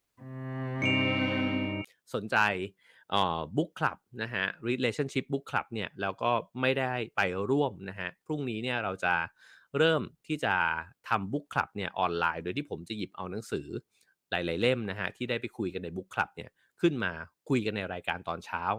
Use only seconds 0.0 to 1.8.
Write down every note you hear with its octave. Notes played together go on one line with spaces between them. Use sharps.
C3
G2 C4 D#4 C#7 D7 F7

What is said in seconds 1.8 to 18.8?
สนใจ บุ๊กคลับนะฮะ relationship book club เนี่ยแล้วก็ ไม่ได้ไปร่วมนะฮะ พรุ่งนี้เนี่ยเราจะเริ่มที่จะทำบุ๊กคลับเนี่ยออนไลน์ โดยที่ผมจะหยิบเอาหนังสือหลาย ๆ เล่มนะฮะที่ได้ไปคุยกันในบุ๊กคลับเนี่ยขึ้นมาคุยกันในรายการตอนเช้า